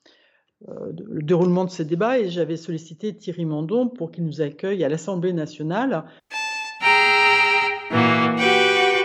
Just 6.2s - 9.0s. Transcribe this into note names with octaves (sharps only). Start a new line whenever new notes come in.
A5
G#4 G5 A#5 E6 F6
A#2 E3 A#3 F#4
F#4 G4 B4 G5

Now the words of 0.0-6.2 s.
le déroulement de ces débats et j'avais sollicité Thierry Mandon pour qu'il nous accueille à l'Assemblée nationale,